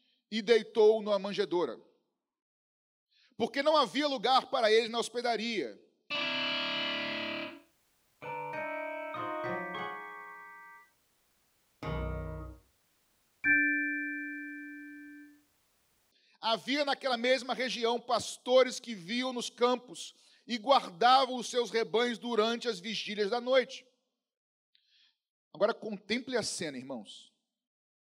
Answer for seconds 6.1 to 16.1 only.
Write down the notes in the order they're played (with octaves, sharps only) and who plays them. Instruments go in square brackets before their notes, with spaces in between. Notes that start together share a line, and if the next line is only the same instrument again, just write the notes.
[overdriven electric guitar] D4 E4
[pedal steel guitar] D3 B4 A5 [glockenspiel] A#5 D7
[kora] D4 [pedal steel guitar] E4 D#5 [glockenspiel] G6 C#7 D#7
[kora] D#4 F4 C5 [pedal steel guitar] F#4 D#5 D#6
[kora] F3 F#3 [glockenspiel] D6 G6 B6
[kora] G#4 F#5 [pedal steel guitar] C#6
[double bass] B1 F#2 [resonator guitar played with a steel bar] D#3
[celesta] D4 G6 A6 D7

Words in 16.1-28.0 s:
Havia naquela mesma região pastores que viam nos campos e guardavam os seus rebanhos durante as vigílias da noite. Agora contemple a cena, irmãos.